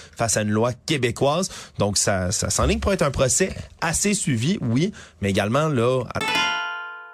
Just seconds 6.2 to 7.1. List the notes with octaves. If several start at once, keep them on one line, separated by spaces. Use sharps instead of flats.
A4
B4
F4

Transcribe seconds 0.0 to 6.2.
face à une loi québécoise. Donc, ça, ça s'enligne pour être un procès assez suivi, oui, mais également, là, à